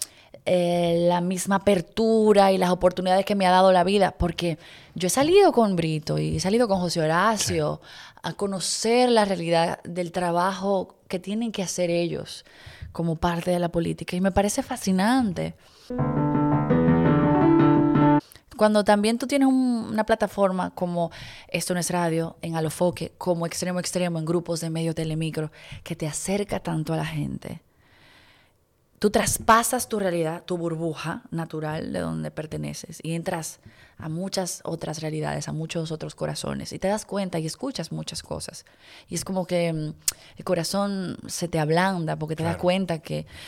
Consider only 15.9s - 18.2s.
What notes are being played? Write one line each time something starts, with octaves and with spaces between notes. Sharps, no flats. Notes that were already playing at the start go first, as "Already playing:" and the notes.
Already playing: B3
D2
D3
D3
D2
E2 B3
E2
D3 D4
D3
F#4
D3 E4
D3
D3
D3
D4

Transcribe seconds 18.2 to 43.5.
Cuando también tú tienes una plataforma como Esto no es radio, en Alofoque, como Extremo Extremo, en grupos de medio telemicro, que te acerca tanto a la gente Tú traspasas tu realidad, tu burbuja natural de donde perteneces y entras a muchas otras realidades, a muchos otros corazones y te das cuenta y escuchas muchas cosas. Y es como que mm, el corazón se te ablanda porque te das cuenta que